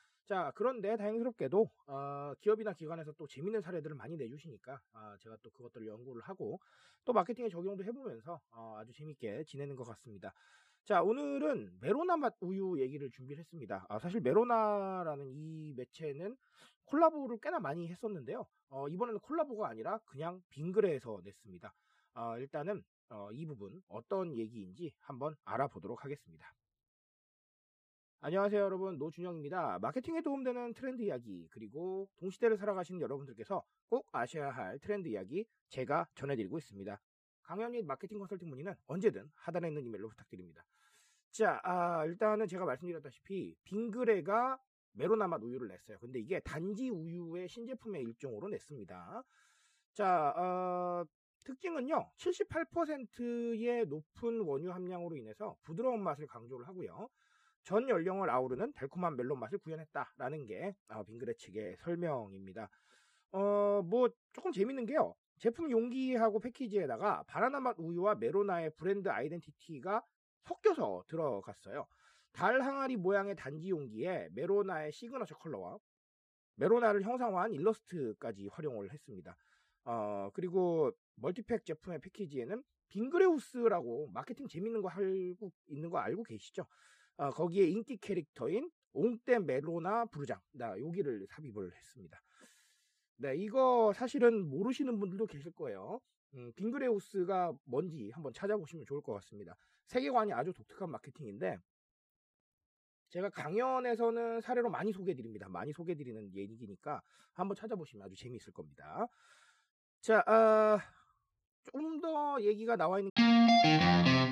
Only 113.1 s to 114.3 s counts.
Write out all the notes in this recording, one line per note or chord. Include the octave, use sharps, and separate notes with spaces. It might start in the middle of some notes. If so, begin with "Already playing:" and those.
A#3
F5
D#3
F2
C3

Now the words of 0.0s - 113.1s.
자, 그런데 다행스럽게도 어, 기업이나 기관에서 또 재밌는 사례들을 많이 내주시니까 아, 제가 또 그것들을 연구를 하고 또 마케팅에 적용도 해보면서 어, 아주 재밌게 지내는 것 같습니다. 자, 오늘은 메로나 맛 우유 얘기를 준비를 했습니다. 아, 사실 메로나라는 이 매체는 콜라보를 꽤나 많이 했었는데요. 어, 이번에는 콜라보가 아니라 그냥 빙그레에서 냈습니다. 어, 일단은 어, 이 부분 어떤 얘기인지 한번 알아보도록 하겠습니다. 안녕하세요 여러분 노준영입니다. 마케팅에 도움되는 트렌드 이야기 그리고 동시대를 살아가시는 여러분들께서 꼭 아셔야 할 트렌드 이야기 제가 전해드리고 있습니다. 강연 및 마케팅 컨설팅 문의는 언제든 하단에 있는 이메일로 부탁드립니다. 자 아, 일단은 제가 말씀드렸다시피 빙그레가 메로나맛 우유를 냈어요. 근데 이게 단지 우유의 신제품의 일종으로 냈습니다. 자 어, 특징은요 78%의 높은 원유 함량으로 인해서 부드러운 맛을 강조를 하고요. 전 연령을 아우르는 달콤한 멜론 맛을 구현했다라는 게 어, 빙그레 측의 설명입니다. 어, 뭐 조금 재밌는 게요. 제품 용기하고 패키지에다가 바나나 맛 우유와 메로나의 brand identity가 섞여서 들어갔어요. 달 항아리 모양의 단지 용기에 메로나의 시그너처 컬러와 메로나를 형상화한 일러스트까지 활용을 했습니다. 어, 그리고 multipack 제품의 패키지에는 빙그레우스라고 마케팅 재밌는 거 알고 있는 거 알고 계시죠? 어, 거기에 인기 캐릭터인 옹떼 메로나 부르쟝, 나 여기를 삽입을 했습니다. 네, 이거 사실은 모르시는 분들도 계실 거예요. 음, 빙그레우스가 뭔지 한번 찾아보시면 좋을 것 같습니다. 세계관이 아주 독특한 마케팅인데, 제가 강연에서는 사례로 많이 소개해드립니다. 많이 소개해드리는 얘기니까 한번 찾아보시면 아주 재미있을 겁니다. 자, 어, 조금 더 얘기가 나와 있는